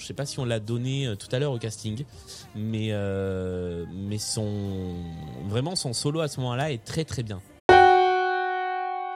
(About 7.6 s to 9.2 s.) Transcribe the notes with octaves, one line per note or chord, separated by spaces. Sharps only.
F#4 G5